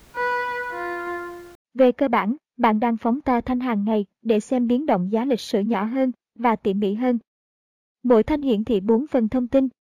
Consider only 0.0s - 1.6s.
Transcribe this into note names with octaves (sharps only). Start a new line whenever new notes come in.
B4
F4